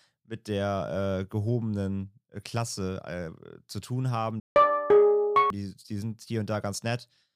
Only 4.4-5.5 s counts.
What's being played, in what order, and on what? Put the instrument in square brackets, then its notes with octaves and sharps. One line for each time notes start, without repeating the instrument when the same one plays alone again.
[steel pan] D5
G#4
C#6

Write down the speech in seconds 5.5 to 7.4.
Die, die sind hier und da ganz nett,